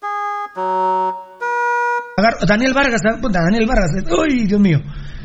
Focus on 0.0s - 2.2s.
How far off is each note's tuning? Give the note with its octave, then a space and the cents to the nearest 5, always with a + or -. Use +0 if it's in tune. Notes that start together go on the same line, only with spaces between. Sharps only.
G#4 -20
F#3 +15
B4 -45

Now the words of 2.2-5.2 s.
Daniel Vargas, Daniel Vargas. Uy, Dios mío.